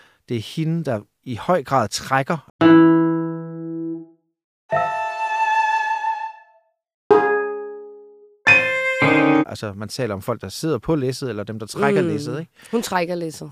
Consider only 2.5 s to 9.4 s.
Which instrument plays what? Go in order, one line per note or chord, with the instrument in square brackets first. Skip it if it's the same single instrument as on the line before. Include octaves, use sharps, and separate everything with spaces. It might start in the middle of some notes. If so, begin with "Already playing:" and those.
[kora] E3
[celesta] E5 F5 E6 [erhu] A5
[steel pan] G#4
[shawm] C5 [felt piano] A6 D#7
[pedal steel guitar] D3 C#4 D#4 [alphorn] D#3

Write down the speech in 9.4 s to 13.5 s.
Altså, man taler om folk, der sidder på læsset, eller dem, der trækker Mm. mm. læsset. Ikke? Hun trækker læsset.